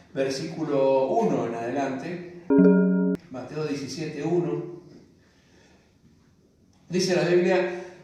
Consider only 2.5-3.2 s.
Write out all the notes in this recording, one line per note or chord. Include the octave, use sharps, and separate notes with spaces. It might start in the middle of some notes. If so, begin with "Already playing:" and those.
Already playing: C#4 G#4
F#3
G#4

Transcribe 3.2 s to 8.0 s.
Mateo 17, 1. Dice la Biblia,